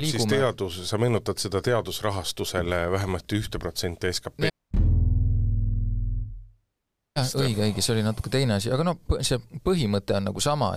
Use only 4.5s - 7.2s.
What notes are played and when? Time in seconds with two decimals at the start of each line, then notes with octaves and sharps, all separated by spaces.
4.74 E1 G#2